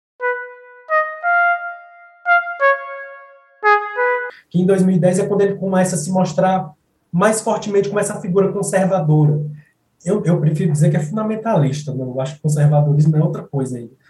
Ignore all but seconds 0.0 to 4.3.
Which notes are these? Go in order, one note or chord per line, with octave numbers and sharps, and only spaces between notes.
B4
D#5
F5
F5
C#5
G#4
B4